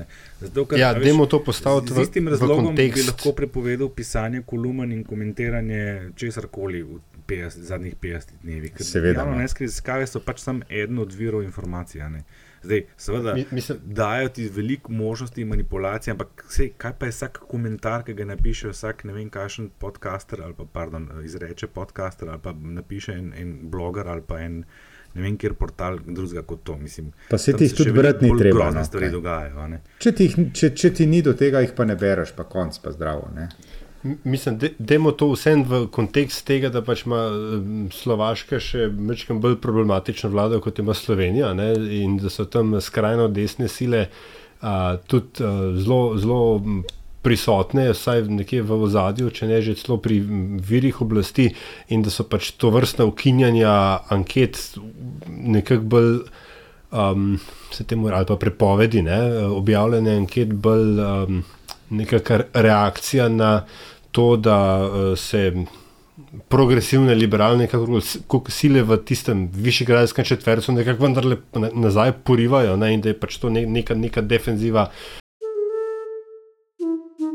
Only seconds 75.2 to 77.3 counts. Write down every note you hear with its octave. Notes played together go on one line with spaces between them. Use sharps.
A4
G#4
A4
F4
E4
D#4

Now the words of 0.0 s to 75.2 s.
Ne. Zato, ker, Ja, dajmo to postaviti z, v- z istim razlogom bi kontekst. lahko prepovedal pisanje kolumn in komentiranje česar koli v 50, zadnjih 50 dnevih. Seveda, Javno no. raziskave so pač samo eden od virov informacij. a ne. Zdaj, seveda, Mi- mislim- dajo ti veliko možnosti manipulacije, ampak sej, kaj pa je vsak komentar, ki ga napiše vsak, ne vem, kakšen podcaster ali pa, pardon, izreče podcaster ali pa napiše en, en bloger ali pa en. Ne vem, kjer portal drugega kot to. Mislim, Pa tam ti jih se tudi brati ni treba, Grozne no, stvari kaj. dogajajo. ne. Če ti, jih- če, če ti ni do tega, jih pa ne bereš, pa konc pa zdravo. Ne? Mislim, da dajmo to vsem v kontekst tega, da pač ima Slovaška še malo bolj problematično vlado kot ima Slovenija ne, in da so tam skrajno desne sile a, tudi a, zelo, zelo prisotne, vsaj nekje v ozadju, če ne že celo pri virih oblasti, in da so pač to vrstne ukinjanja anket nekako bolj. Um, se temu ali pa prepovedi, ne, objavljene anket bolj um, nekakšna reakcija na to, da uh, se progresivne, liberalne kako kako sile v tistem višegradskem četvercu nekako vendarle na- nazaj porivajo ne, in da je pač to ne, neka, neka defenziva.